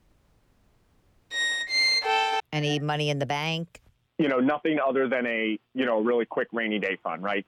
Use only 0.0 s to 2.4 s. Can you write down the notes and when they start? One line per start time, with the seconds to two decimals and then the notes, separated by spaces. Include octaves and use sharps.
1.33 A#6
1.70 C7
2.03 A4 G5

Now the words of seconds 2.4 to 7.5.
Any money in the bank? You know, nothing other than a, you know, really quick rainy day fund, right?